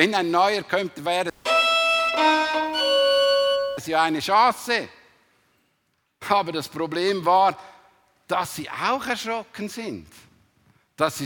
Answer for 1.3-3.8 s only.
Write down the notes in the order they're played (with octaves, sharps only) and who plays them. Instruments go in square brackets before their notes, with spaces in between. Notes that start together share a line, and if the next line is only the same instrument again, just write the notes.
[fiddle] E5
D#4
C#5 F#6